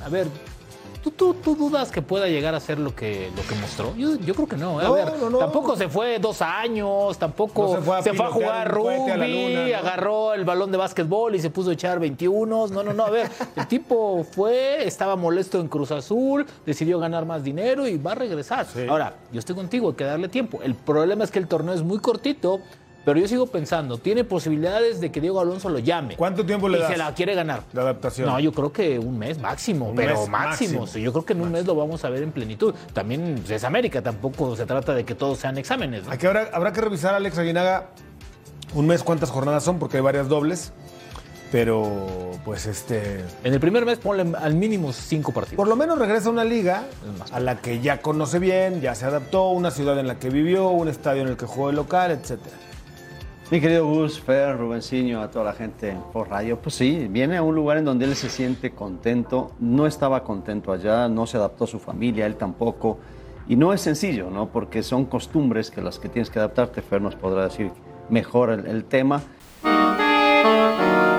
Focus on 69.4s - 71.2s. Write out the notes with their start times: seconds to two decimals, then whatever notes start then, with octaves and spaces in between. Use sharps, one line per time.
69.64 G3 G#3 A#3 D#4 F#4
69.99 D4 G#4
70.43 A3
70.77 D#3 F#3 A#3 D4 D#4 F4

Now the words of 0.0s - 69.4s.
A ver, ¿tú, tú, tú dudas que pueda llegar a ser lo que, lo que mostró? Yo, yo creo que no. ¿eh? A No, ver, no, no. tampoco se fue dos años, tampoco se fue a se fue a pilotear jugar cohete a rugby, luna, agarró el balón de básquetbol y se puso a echar 21. No, no, no. A ver, el tipo fue, estaba molesto en Cruz Azul, decidió ganar más dinero y va a regresar. Sí. Ahora, yo estoy contigo, hay que darle tiempo. El problema es que el torneo es muy cortito. Pero yo sigo pensando, tiene posibilidades de que Diego Alonso lo llame. ¿Cuánto tiempo le y das se la quiere ganar. de adaptación? No, yo creo que un mes máximo, Un pero mes máximo. máximo. yo creo que en un mes lo vamos a ver en plenitud. También es América, tampoco se trata de que todos sean exámenes. ¿no? Aquí habrá, habrá que revisar, Alex Aguinaga, un mes cuántas jornadas son, porque hay varias dobles. Pero, pues, este. En el primer mes ponle al mínimo cinco partidos. Por lo menos regresa a una liga a la que ya conoce bien, ya se adaptó, una ciudad en la que vivió, un estadio en el que jugó de local, etcétera. Mi querido Gus, Fer, Rubencinho, a toda la gente por radio, pues sí, viene a un lugar en donde él se siente contento, no estaba contento allá, no se adaptó a su familia, él tampoco, y no es sencillo, ¿no? Porque son costumbres que las que tienes que adaptarte, Fer nos podrá decir mejor el, el tema,